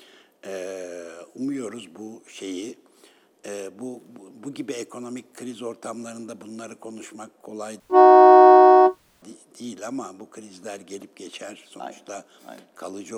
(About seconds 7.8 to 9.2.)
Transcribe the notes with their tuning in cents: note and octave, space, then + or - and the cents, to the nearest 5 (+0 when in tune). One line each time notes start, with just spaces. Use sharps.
D#4 +0 F#4 +0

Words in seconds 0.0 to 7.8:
Ee, umuyoruz bu şeyi, e, bu, bu, bu gibi ekonomik kriz ortamlarında bunları konuşmak kolay